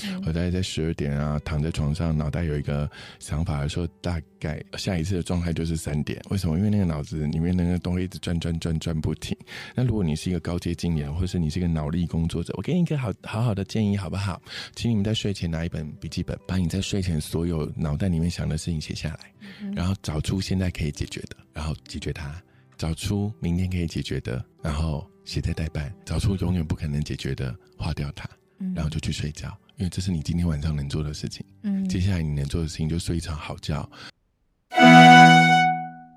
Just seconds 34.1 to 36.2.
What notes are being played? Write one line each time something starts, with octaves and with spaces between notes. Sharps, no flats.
E3 B3 E4 F#5